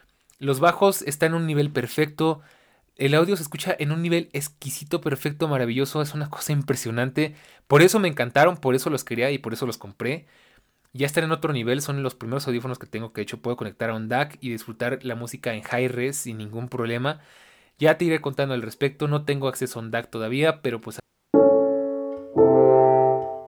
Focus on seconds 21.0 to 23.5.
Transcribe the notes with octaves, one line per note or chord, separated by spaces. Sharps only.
C#4 A4
C3 E4 A4